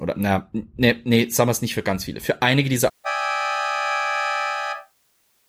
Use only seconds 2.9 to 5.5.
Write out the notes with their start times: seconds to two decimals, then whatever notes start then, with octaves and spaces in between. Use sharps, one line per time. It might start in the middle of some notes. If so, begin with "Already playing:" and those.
3.05 D5 E5 G5 G#5 D#6